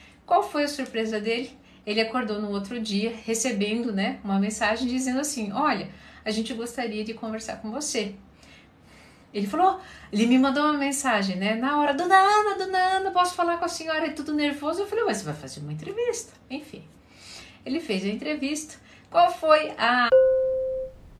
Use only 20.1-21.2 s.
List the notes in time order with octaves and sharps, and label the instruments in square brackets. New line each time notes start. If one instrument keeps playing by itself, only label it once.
[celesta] C5